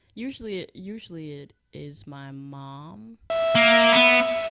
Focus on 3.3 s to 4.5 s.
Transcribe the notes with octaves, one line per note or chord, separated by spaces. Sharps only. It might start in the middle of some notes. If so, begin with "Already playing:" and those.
Already playing: E5
A#3
B3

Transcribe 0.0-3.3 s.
Usually, usually it is my mom.